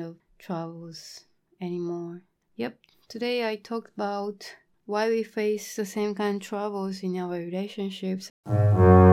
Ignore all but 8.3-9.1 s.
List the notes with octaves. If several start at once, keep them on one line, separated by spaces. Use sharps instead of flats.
G#2
F#2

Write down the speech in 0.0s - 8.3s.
of troubles anymore. Yep, today I talked about why we face the same kind of troubles in our relationships